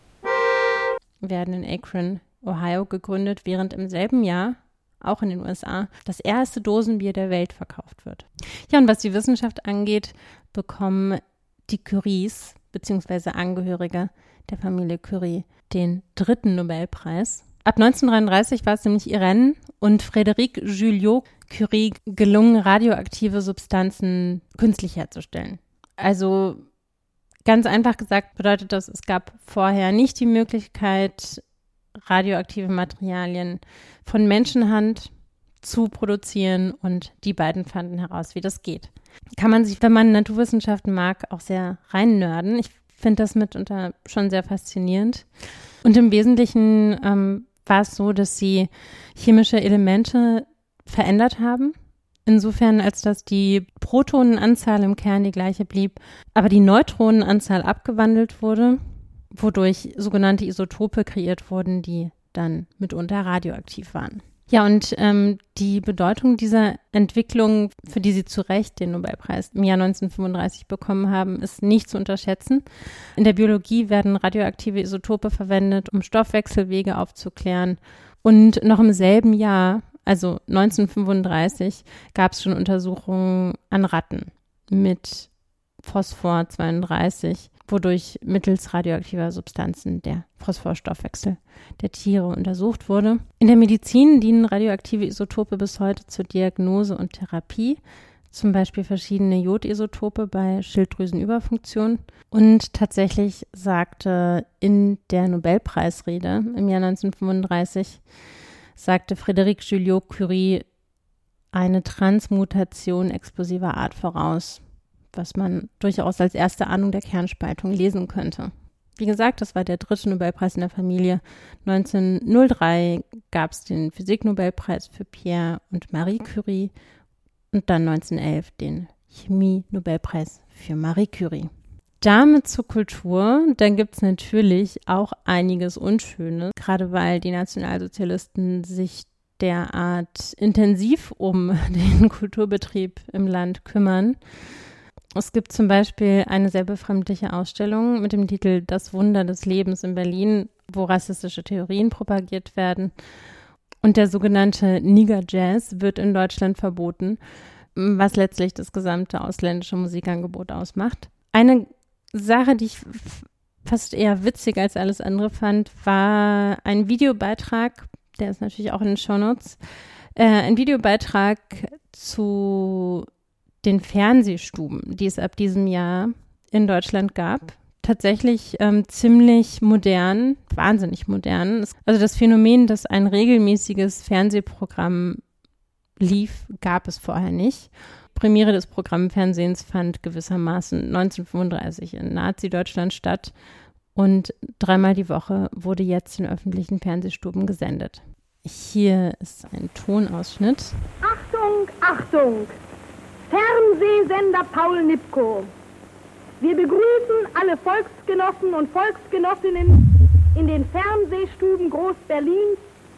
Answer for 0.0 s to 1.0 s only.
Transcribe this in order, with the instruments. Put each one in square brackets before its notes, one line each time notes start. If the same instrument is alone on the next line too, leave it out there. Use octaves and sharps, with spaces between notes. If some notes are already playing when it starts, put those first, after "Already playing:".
[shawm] G4 [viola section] A#4 C5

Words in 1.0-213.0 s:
werden in Akron, Ohio gegründet, während im selben Jahr auch in den USA, das erste Dosenbier der Welt verkauft wird. Ja, und was die Wissenschaft angeht, bekommen die Curies beziehungsweise Angehörige der Familie Curie den dritten Nobelpreis. Ab 1933 war es nämlich Irene und Frédéric Julliot Curie gelungen, radioaktive Substanzen künstlich herzustellen. Also ganz einfach gesagt bedeutet das, es gab vorher nicht die Möglichkeit, radioaktive Materialien von Menschenhand zu produzieren und die beiden fanden heraus, wie das geht. Kann man sich, wenn man Naturwissenschaften mag, auch sehr reinnörden. Ich finde das mitunter schon sehr faszinierend. Und im Wesentlichen ähm, war es so, dass sie chemische Elemente verändert haben. Insofern, als dass die Protonenanzahl im Kern die gleiche blieb, aber die Neutronenanzahl abgewandelt wurde wodurch sogenannte Isotope kreiert wurden, die dann mitunter radioaktiv waren. Ja, und ähm, die Bedeutung dieser Entwicklung, für die sie zu Recht den Nobelpreis im Jahr 1935 bekommen haben, ist nicht zu unterschätzen. In der Biologie werden radioaktive Isotope verwendet, um Stoffwechselwege aufzuklären. Und noch im selben Jahr, also 1935, gab es schon Untersuchungen an Ratten mit Phosphor 32 wodurch mittels radioaktiver Substanzen der Phosphorstoffwechsel der Tiere untersucht wurde. In der Medizin dienen radioaktive Isotope bis heute zur Diagnose und Therapie, zum Beispiel verschiedene Jodisotope bei Schilddrüsenüberfunktion. Und tatsächlich sagte in der Nobelpreisrede im Jahr 1935, sagte Frédéric Julliot-Curie eine Transmutation explosiver Art voraus was man durchaus als erste Ahnung der Kernspaltung lesen könnte. Wie gesagt, das war der dritte Nobelpreis in der Familie. 1903 gab es den Physiknobelpreis für Pierre und Marie Curie und dann 1911 den Chemie-Nobelpreis für Marie Curie. Damit zur Kultur, dann gibt es natürlich auch einiges Unschönes, gerade weil die Nationalsozialisten sich derart intensiv um den Kulturbetrieb im Land kümmern. Es gibt zum Beispiel eine sehr befremdliche Ausstellung mit dem Titel Das Wunder des Lebens in Berlin, wo rassistische Theorien propagiert werden. Und der sogenannte Niger Jazz wird in Deutschland verboten, was letztlich das gesamte ausländische Musikangebot ausmacht. Eine Sache, die ich fast eher witzig als alles andere fand, war ein Videobeitrag, der ist natürlich auch in den Shownotes, äh, ein Videobeitrag zu den Fernsehstuben, die es ab diesem Jahr in Deutschland gab. Tatsächlich ähm, ziemlich modern, wahnsinnig modern. Also das Phänomen, dass ein regelmäßiges Fernsehprogramm lief, gab es vorher nicht. Premiere des Programmfernsehens fand gewissermaßen 1935 in Nazi-Deutschland statt und dreimal die Woche wurde jetzt in öffentlichen Fernsehstuben gesendet. Hier ist ein Tonausschnitt. Achtung, Achtung! Fernsehsender Paul Nipko. Wir begrüßen alle Volksgenossen und Volksgenossinnen in den Fernsehstuben Groß-Berlins